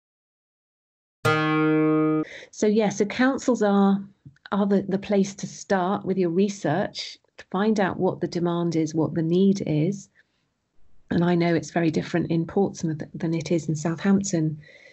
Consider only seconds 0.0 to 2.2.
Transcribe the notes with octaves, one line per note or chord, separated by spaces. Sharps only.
D#3